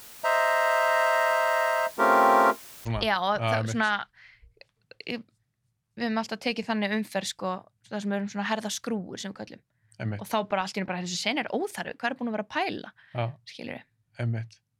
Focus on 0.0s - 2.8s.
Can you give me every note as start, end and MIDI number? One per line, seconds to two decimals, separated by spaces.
0.24 1.86 72
0.24 1.86 75
0.24 1.86 76
0.24 1.86 82
1.98 2.50 57
1.98 2.50 60
1.98 2.50 61
1.98 2.50 65
1.98 2.50 67
1.98 2.50 70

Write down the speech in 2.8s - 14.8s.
svona. já, og það er svona ég- við höfum alltaf tekið þannig umferð sko, það sem við erum svona herða skrúur sem við Einmitt. og þá bara allt í einu bara þessu sen er óþarfi, hvað er búin að vera að pæla Já, skilur við, einmitt.